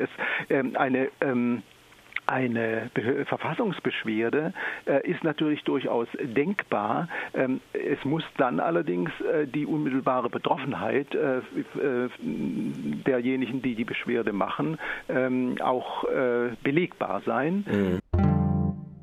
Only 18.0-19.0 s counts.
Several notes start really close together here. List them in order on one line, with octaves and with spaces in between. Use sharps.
F2 G3 D3 F3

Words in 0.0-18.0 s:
Es ähm, eine ähm, eine Be Verfassungsbeschwerde äh, ist natürlich durchaus denkbar. Ähm, es muss dann allerdings äh, die unmittelbare Betroffenheit äh, äh derjenigen, die die Beschwerde machen, ähm, auch äh, belegbar sein, mhm.